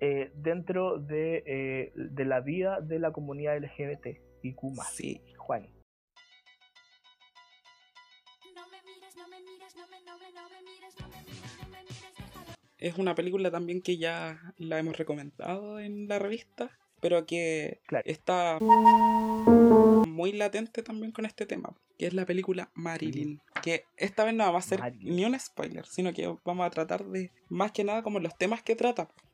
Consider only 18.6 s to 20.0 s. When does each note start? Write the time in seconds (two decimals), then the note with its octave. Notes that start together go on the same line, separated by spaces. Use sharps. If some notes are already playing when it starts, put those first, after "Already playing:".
Already playing: A3
18.69 A#5
18.85 A#5
19.47 A#3
19.70 A3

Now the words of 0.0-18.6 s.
dentro de, de, la vida de la comunidad LGBT y Kuma. Sí, Juan. Es una película también que ya la hemos recomendado en la revista, pero que está